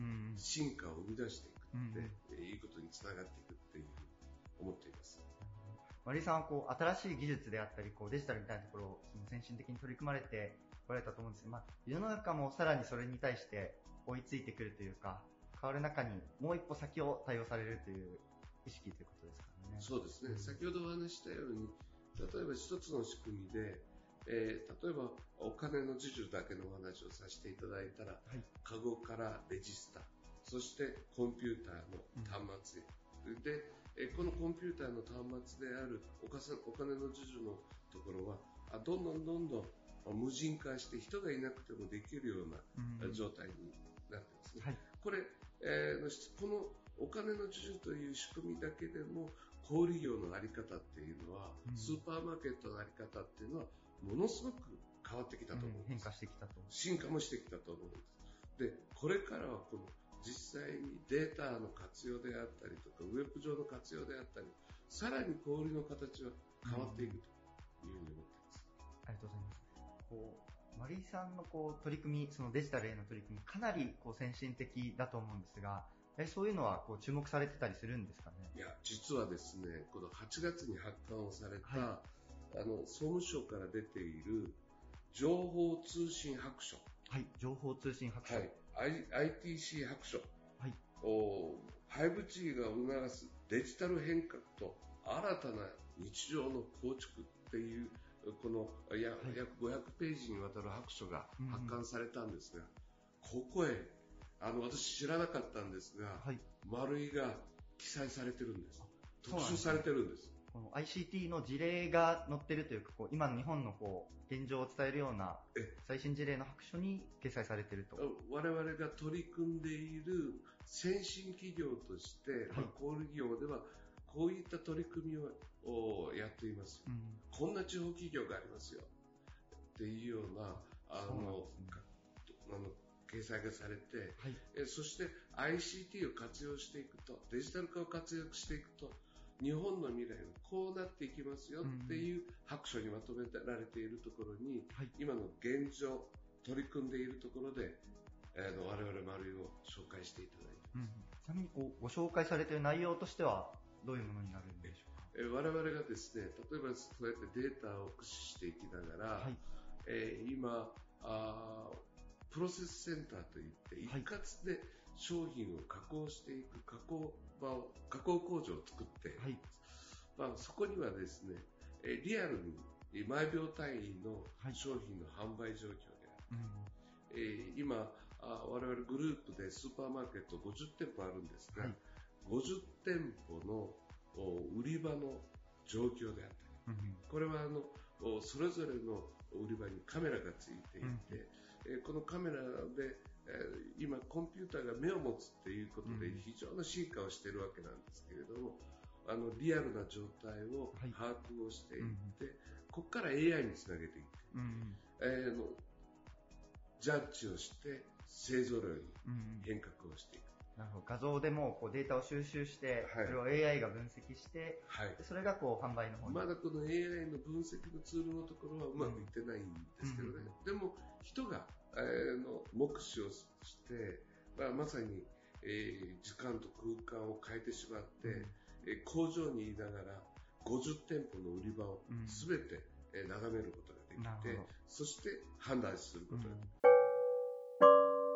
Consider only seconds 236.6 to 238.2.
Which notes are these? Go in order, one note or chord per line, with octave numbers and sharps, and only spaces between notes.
B4 C#5 G5 G#5 D6
C#4 B4 D5 C6 D6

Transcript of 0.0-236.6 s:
進化を生み出していくって、いいことにつながっていくっていうふうに思っています。マリーさんはこう新しい技術であったりこうデジタルみたいなところをその先進的に取り組まれてこられたと思うんですけど、まあ、世の中もさらにそれに対して追いついてくるというか変わる中にもう一歩先を対応されるという意識ということですかね。そうですね。先ほどお話ししたように、例えば一つの仕組みで、えー例えばお金の授受だけのお話をさせていただいたら、はい。カゴからレジスタ、そしてコンピューターの端末へ、で、えーこのコンピューターの端末であるお金の授受のところは、あどんどんどんどんあ無人化して人がいなくてもできるようなうん。状態になってますね。はい。これ、えーこのお金の授受という仕組みだけでも小売業のあり方っていうのは、うん。スーパーマーケットのあり方っていうのはものすごく変わってきたと思うんです、変化してきたと。進化もしてきたと思うんですでこれからはこの実際にデータの活用であったりとかウェブ上の活用であったりさらに小売の形は変わっていくというふうに思っています、ありがとうございます。こう、マリーさんのこう取り組み、そのデジタルへの取り組み、かなりこう先進的だと思うんですが、えそういうのはこう注目されてたりするんですかね？いや、実はですね、この8月に発刊をされた、は あの、総務省から出ている情報通信白書、はい。情報通信白書。はい、ITC 白書、はい。お 5G が促すデジタル変革と新たな日常の構築っていう、このや、はい約500ページにわたる白書がうんうん発刊されたんですが、ここへ、あの、私知らなかったんですが、はい。丸いが記載されてるんです。特集されてるんです。この ICT の事例が載ってるというか、こう今の日本のこう現状を伝えるような 最新事例の白書に掲載されていると。我々が取り組んでいる先進企業として、はい、まあ、小売業ではこういった取り組みをやっています、うん、こんな地方企業がありますよ。っていうようなあのあの 掲載がされて、はい、えそして ICT を活用していくとデジタル化を活用していくと 日本の未来はこうなっていきますよっていう白書にまとめられているところに、はい、今の現状取り組んでいるところで、えー、我々丸いを紹介していただいてうん、ちなみにこうご紹介されている内容としてはどういうものになるんでしょうか？え我々がですね例えばそうやってデータを駆使していきながら、はい、えー、今あプロセスセンターといって一括で商品を加工していく加工場を加工工場を作って、はい、まあ、そこにはですねリアルに毎秒単位の商品の販売状況である、はい えー、今あ我々グループでスーパーマーケット50店舗あるんですが、はい、50店舗の 売り場の状況であったり、うん、これはあのそれぞれの売り場にカメラがついていて、うん、このカメラで今コンピューターが目を持つっていうことで非常な進化をしているわけなんですけれども、あのリアルな状態を把握をしていって、はい、ここから AI につなげていって、うん、えー、の ジャッジをして勢ぞろいに変革をしていく。なるほど。画像でもこうデータを収集して、はい、それを AI が分析して、はい、それがこう販売の方に。まだこの AI の分析のツールのところはうまくいってないんですけどね、うん、でも人が、えー、の目視をし て、まあ、まさに、えー、時間と空間を変えてしまって、うん、えー、工場にいながら 50店舗の売り場を全て、うん、眺めることができて、そして判断することが、